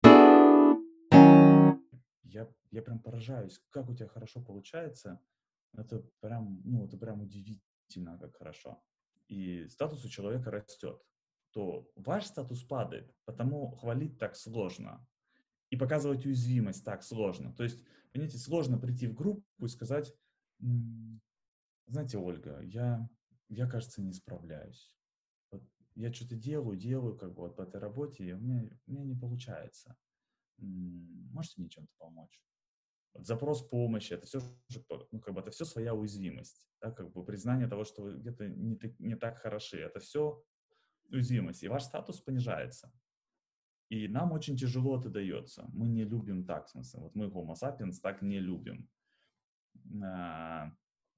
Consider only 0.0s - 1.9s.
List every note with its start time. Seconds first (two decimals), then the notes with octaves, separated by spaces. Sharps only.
0.04 B3 D4 E4 F#4 G#4 A4
1.12 D#3 F#3 C#4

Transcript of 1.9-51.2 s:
Я, я прям поражаюсь, как у тебя хорошо получается. Это прям, ну, это прям удивительно, как хорошо. И статус у человека растет. То ваш статус падает, потому хвалить так сложно. И показывать уязвимость так сложно. То есть, понимаете, сложно прийти в группу и сказать, знаете, Ольга, я, я кажется, не справляюсь я что-то делаю, делаю как бы вот по этой работе, и у меня, у меня не получается. Можете мне чем-то помочь? Вот запрос помощи, это все, ну, как бы это все своя уязвимость, да, как бы признание того, что вы где-то не, не так хороши, это все уязвимость, и ваш статус понижается. И нам очень тяжело это дается. Мы не любим так, в смысле, вот мы Homo sapiens так не любим. А,